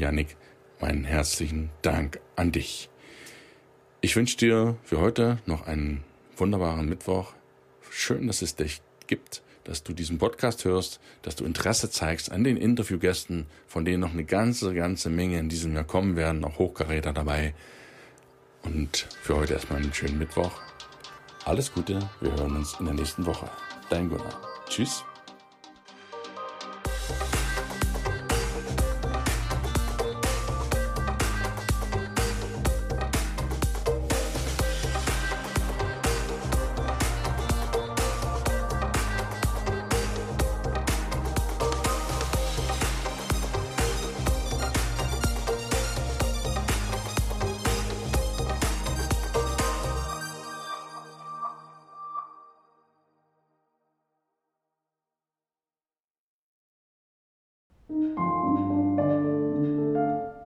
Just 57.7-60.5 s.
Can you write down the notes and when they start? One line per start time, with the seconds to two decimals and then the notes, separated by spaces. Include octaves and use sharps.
57.89 D#4
58.17 F3 C6
58.43 G2
58.70 D4
58.97 D3 D5
59.24 A3
59.52 D3
59.78 A3
59.95 F5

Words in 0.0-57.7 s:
Yannick meinen herzlichen Dank an dich. Ich wünsche dir für heute noch einen wunderbaren Mittwoch. Schön, dass es dich gibt, dass du diesen Podcast hörst, dass du Interesse zeigst an den Interviewgästen, von denen noch eine ganze, ganze Menge in diesem Jahr kommen werden, auch Hochkaräter dabei. Und für heute erstmal einen schönen Mittwoch. Alles Gute, wir hören uns in der nächsten Woche. Dein Gunnar. Tschüss.